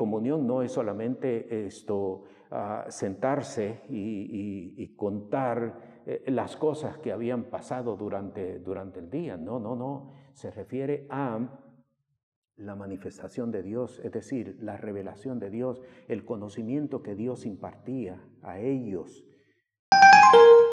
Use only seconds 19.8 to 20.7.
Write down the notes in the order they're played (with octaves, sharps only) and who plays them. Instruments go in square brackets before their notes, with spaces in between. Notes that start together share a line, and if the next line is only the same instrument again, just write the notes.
[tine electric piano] G5
G5
G#5
C6
A#4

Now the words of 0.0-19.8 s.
comunión no es solamente esto, ah, sentarse y, contar eh, las cosas que habían pasado durante, durante el día. No, no, no. Se refiere a la manifestación de Dios, es decir, la revelación de Dios, el conocimiento que Dios impartía a ellos